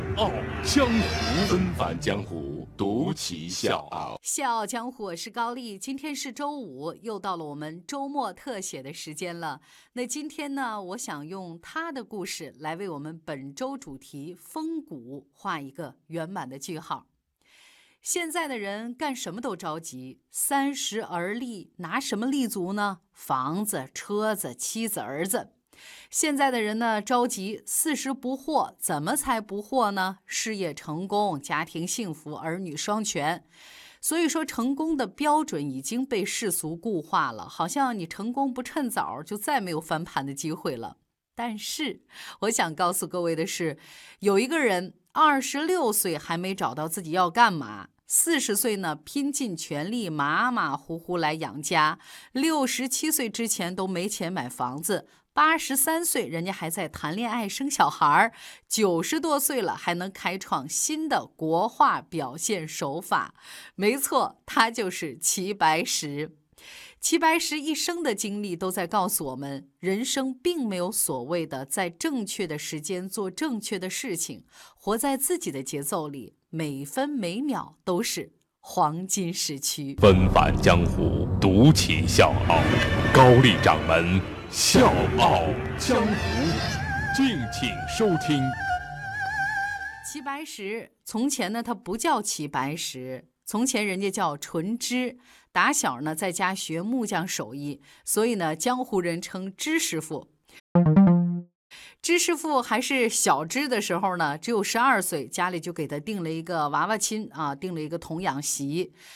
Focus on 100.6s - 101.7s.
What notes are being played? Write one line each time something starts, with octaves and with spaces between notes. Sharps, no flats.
F3
D#3
G3
F3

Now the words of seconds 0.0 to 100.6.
傲江湖，恩返江湖，独骑笑傲。笑傲江湖，我是高丽。今天是周五，又到了我们周末特写的时间了。那今天呢，我想用他的故事来为我们本周主题风骨画一个圆满的句号。现在的人干什么都着急，三十而立，拿什么立足呢？房子、车子、妻子、儿子。现在的人呢，着急四十不惑，怎么才不惑呢？事业成功，家庭幸福，儿女双全。所以说，成功的标准已经被世俗固化了，好像你成功不趁早，就再没有翻盘的机会了。但是，我想告诉各位的是，有一个人。二十六岁还没找到自己要干嘛，四十岁呢拼尽全力马马虎虎来养家，六十七岁之前都没钱买房子，八十三岁人家还在谈恋爱生小孩儿，九十多岁了还能开创新的国画表现手法，没错，他就是齐白石。齐白石一生的经历都在告诉我们，人生并没有所谓的在正确的时间做正确的事情，活在自己的节奏里，每分每秒都是黄金时区。纷返江湖，独起笑傲，高丽掌门笑傲江湖，敬请收听。齐白石从前呢，他不叫齐白石。从前人家叫纯芝，打小呢在家学木匠手艺，所以呢江湖人称芝师傅。